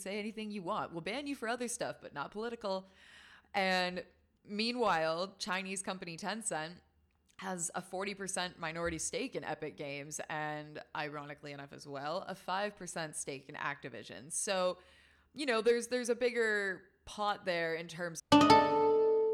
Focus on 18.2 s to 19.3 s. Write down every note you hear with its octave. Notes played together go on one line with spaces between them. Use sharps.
D4
D#5
A4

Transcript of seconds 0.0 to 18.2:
say anything you want. We'll ban you for other stuff, but not political. And meanwhile, Chinese company Tencent has a 40% minority stake in Epic Games and ironically enough as well, a 5% stake in Activision. So, you know, there's there's a bigger pot there in terms